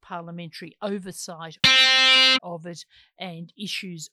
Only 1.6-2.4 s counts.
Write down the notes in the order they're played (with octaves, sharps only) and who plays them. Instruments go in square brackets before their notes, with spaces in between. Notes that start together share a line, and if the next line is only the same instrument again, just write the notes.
[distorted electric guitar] C4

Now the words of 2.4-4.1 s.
of it, and issues